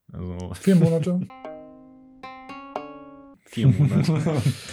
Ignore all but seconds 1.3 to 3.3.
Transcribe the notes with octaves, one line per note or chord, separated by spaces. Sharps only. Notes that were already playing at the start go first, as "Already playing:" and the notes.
Already playing: C4
D#3
C4
C#4
D3 C#4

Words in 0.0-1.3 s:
Also Vier Monate.